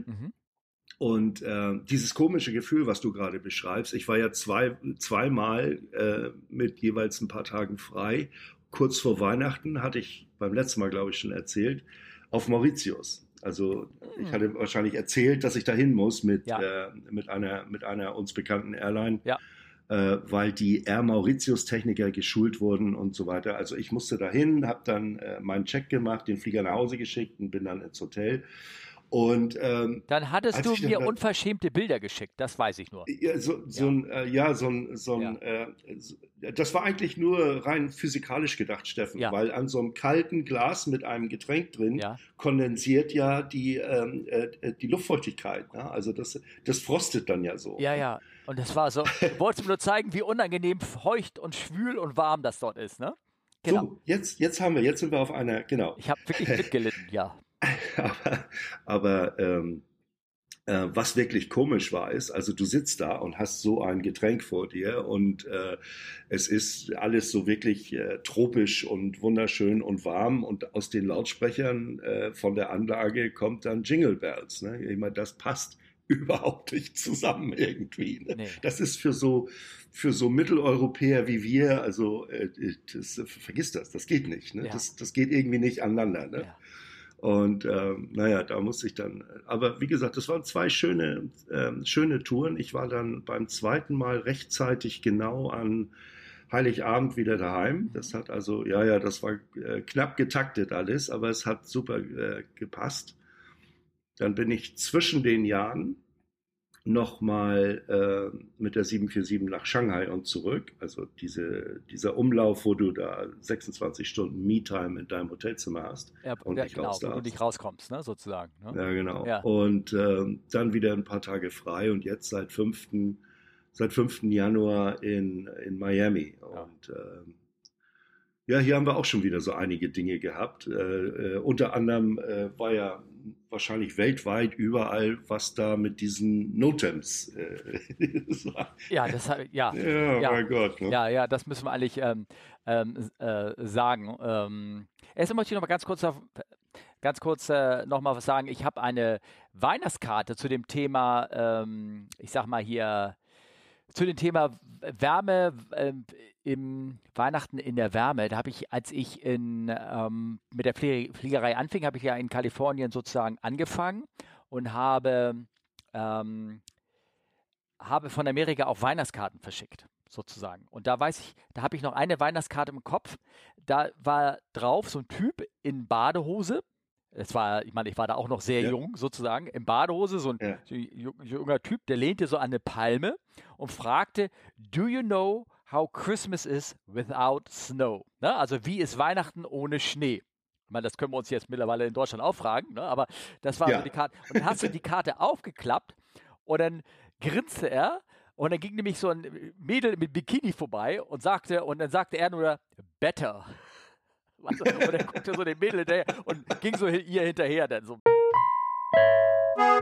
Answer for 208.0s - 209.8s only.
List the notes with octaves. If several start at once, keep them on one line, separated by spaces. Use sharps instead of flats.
A#4
B5 C6
C#5 E5
B3 G#4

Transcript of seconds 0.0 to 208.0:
Mhm. Und äh, dieses komische Gefühl, was du gerade beschreibst, ich war ja zwei, zweimal äh, mit jeweils ein paar Tagen frei. Kurz vor Weihnachten hatte ich beim letzten Mal, glaube ich, schon erzählt, auf Mauritius. Also ich hm. hatte wahrscheinlich erzählt, dass ich dahin muss mit, ja. äh, mit, einer, mit einer uns bekannten Airline, ja. äh, weil die Air Mauritius Techniker geschult wurden und so weiter. Also ich musste dahin, habe dann äh, meinen Check gemacht, den Flieger nach Hause geschickt und bin dann ins Hotel. Und ähm, dann hattest du mir dann, unverschämte Bilder geschickt, das weiß ich nur. Ja, so, so ja. ein, äh, ja, so ein, so ein, ja. äh, so, das war eigentlich nur rein physikalisch gedacht, Steffen, weil an so einem kalten Glas mit einem Getränk drin kondensiert ja die ähm, äh, die Luftfeuchtigkeit. Ne? Also das, das frostet dann ja so. Ja, ja. Und das war so. wolltest du nur zeigen, wie unangenehm feucht und schwül und warm das dort ist, ne? Genau. So, jetzt, jetzt haben wir, jetzt sind wir auf einer, genau. Ich habe wirklich mitgelitten, ja. aber aber ähm, äh, was wirklich komisch war, ist, also du sitzt da und hast so ein Getränk vor dir und äh, es ist alles so wirklich äh, tropisch und wunderschön und warm und aus den Lautsprechern äh, von der Anlage kommt dann Jingle Bells. Ne? Ich meine, das passt überhaupt nicht zusammen irgendwie. Ne? Nee. Das ist für so für so Mitteleuropäer wie wir, also äh, das, vergiss das, das geht nicht. Ne? Ja. Das, das geht irgendwie nicht aneinander. Ne? Ja. Und ähm, naja, da musste ich dann. Aber wie gesagt, das waren zwei schöne, ähm, schöne Touren. Ich war dann beim zweiten Mal rechtzeitig genau an Heiligabend wieder daheim. Das hat also, ja, ja, das war äh, knapp getaktet alles, aber es hat super äh, gepasst. Dann bin ich zwischen den Jahren nochmal äh, mit der 747 nach Shanghai und zurück. Also diese, dieser Umlauf, wo du da 26 Stunden Me-Time in deinem Hotelzimmer hast. Ja, und ja, genau, wo du nicht rauskommst, ne, sozusagen. Ne? Ja, genau. Ja. Und äh, dann wieder ein paar Tage frei und jetzt seit 5. Seit 5. Januar in, in Miami. Ja. Und äh, ja, hier haben wir auch schon wieder so einige Dinge gehabt. Äh, äh, unter anderem äh, war ja wahrscheinlich weltweit überall, was da mit diesen Notems äh, Ja, das ja. Ja, ja, mein Gott. Ne? Ja, ja, das müssen wir eigentlich ähm, ähm, äh, sagen. Ähm, erst möchte ich noch mal ganz kurz auf, ganz kurz äh, noch mal was sagen. Ich habe eine Weihnachtskarte zu dem Thema, ähm, ich sag mal hier zu dem Thema Wärme äh, im Weihnachten in der Wärme. Da habe ich, als ich in, ähm, mit der Fliegerei anfing, habe ich ja in Kalifornien sozusagen angefangen und habe, ähm, habe von Amerika auch Weihnachtskarten verschickt. sozusagen. Und da weiß ich, da habe ich noch eine Weihnachtskarte im Kopf. Da war drauf so ein Typ in Badehose. Es war, ich meine, ich war da auch noch sehr ja. jung, sozusagen, in Badehose, so ein ja. junger Typ, der lehnte so an eine Palme und fragte, do you know how Christmas is without snow? Ne? Also wie ist Weihnachten ohne Schnee? Ich meine, das können wir uns jetzt mittlerweile in Deutschland auch fragen, ne? aber das war ja. so die Karte. Und dann hast du die Karte aufgeklappt und dann grinste er und dann ging nämlich so ein Mädel mit Bikini vorbei und sagte, und dann sagte er nur, better. Und er guckte so den Mädel hinterher und ging so ihr hinterher dann so ein